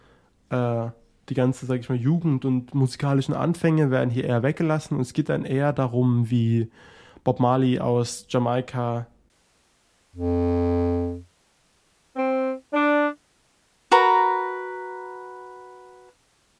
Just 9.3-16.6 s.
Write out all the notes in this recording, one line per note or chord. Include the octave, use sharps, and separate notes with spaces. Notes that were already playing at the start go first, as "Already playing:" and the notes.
F2
C4
D4
F#4 A#4 B4 A#5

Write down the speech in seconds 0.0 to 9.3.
Äh, die ganze, sag ich mal, Jugend und musikalischen Anfänge werden hier eher weggelassen und es geht dann eher darum, wie Bob Marley aus Jamaika